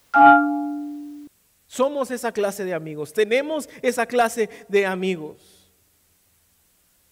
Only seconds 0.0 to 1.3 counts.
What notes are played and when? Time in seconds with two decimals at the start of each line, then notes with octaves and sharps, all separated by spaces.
0.14 D4 F5 G#5 F6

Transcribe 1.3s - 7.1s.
Somos esa clase de amigos, tenemos esa clase de amigos.